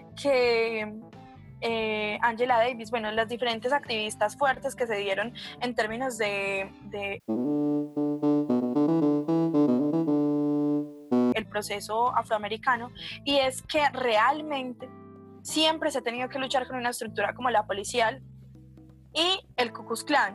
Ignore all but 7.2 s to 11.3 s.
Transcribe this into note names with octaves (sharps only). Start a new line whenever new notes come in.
A2
B2
D3
D3
D3
B2
B2
D3
E3
D3
E3
D3
B2
D3
E3
D3
B2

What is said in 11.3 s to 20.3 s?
el proceso afroamericano, y es que realmente siempre se ha tenido que luchar con una estructura como la policial y el Ku Klux